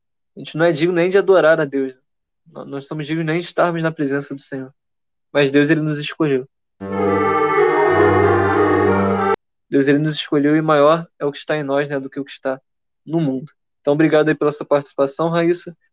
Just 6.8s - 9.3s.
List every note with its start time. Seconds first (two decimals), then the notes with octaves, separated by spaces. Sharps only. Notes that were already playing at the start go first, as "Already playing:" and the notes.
Already playing: G2
6.90 D#3 A4
6.97 G#4
7.05 G4 A4
7.23 D#3
7.48 G4
7.55 D#3 F#4 G#4
7.70 D#4
7.83 E4
7.89 G2
7.96 F4
8.08 F#4
8.20 D#3 F4 G4
8.46 A4
8.53 G2 F#4 G#4
8.86 G3 A#4
8.97 A4
9.07 G#4
9.17 G4 A4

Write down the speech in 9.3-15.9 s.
Deus, ele nos escolheu e maior é o que está em nós, né? Do que o que está no mundo. Então, obrigado aí pela sua participação, Raíssa.